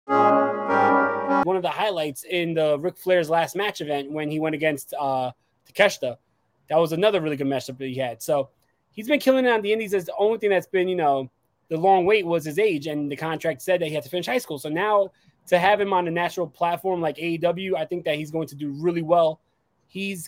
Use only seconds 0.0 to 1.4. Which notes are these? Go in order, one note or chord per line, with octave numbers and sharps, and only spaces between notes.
A#2 G#3 C#4 G#4
G#2 G3 C#4 G4 A#4
G3 C#4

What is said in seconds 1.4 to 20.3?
one of the highlights in the Ric Flair's last match event when he went against uh, Takeshita. That was another really good matchup that he had. So he's been killing it on the Indies. That's the only thing that's been, you know, the long wait was his age, and the contract said that he had to finish high school. So now to have him on a national platform like AEW, I think that he's going to do really well. He's